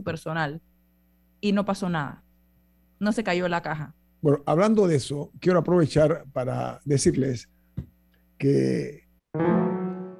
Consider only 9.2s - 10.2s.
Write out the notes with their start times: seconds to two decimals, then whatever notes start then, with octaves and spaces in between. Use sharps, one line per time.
9.34 D#3
9.39 E3
9.45 F3
9.50 A3
9.55 F#3